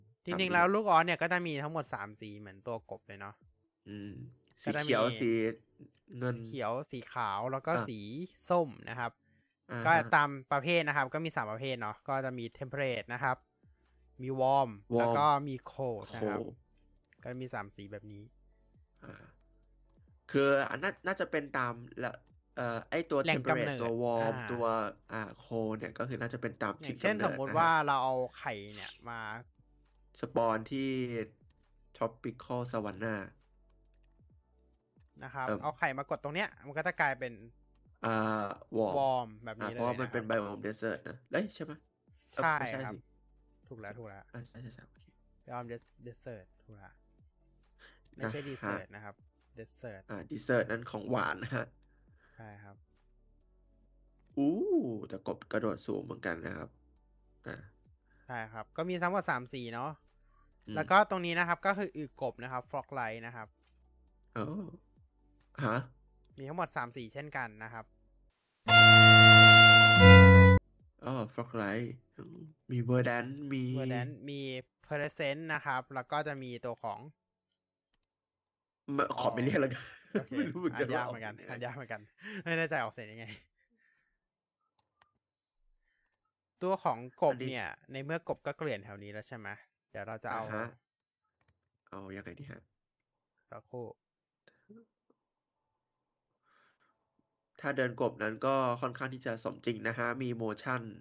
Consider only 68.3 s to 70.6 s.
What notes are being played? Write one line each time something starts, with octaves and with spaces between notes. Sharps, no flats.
A2 F5
F#2 B4